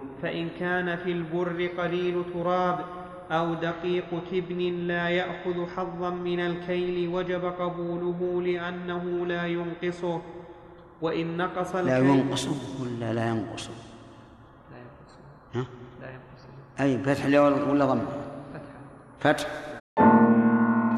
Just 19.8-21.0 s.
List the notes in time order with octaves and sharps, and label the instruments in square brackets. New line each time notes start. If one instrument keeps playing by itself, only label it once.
[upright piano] G#1 A#2 D#3 A3 D4 A5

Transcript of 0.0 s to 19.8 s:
فإن كان في البر قليل تراب أو دقيق تبن لا يأخذ حظا من الكيل وجب قبوله لأنه لا ينقصه. وإن نقص لا ينقص ولا لا ينقص؟ لا ينقصه ها؟ لا ينقصه أي فتح ولا ضم؟ فتحا فتح.